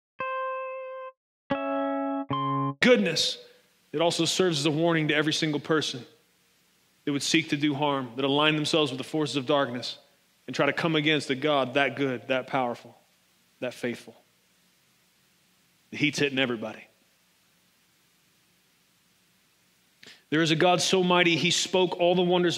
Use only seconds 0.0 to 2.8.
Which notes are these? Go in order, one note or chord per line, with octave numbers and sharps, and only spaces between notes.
C5
C#4 E5
C#3 C6